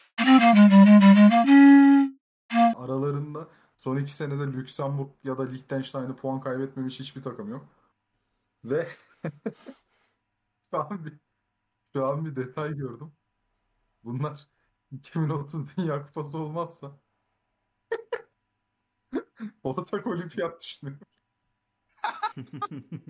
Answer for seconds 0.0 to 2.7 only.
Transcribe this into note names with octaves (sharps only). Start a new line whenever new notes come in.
A#3
C4
A#3
G#3
G3
G#3
G3
G#3
A#3
C#4
A#3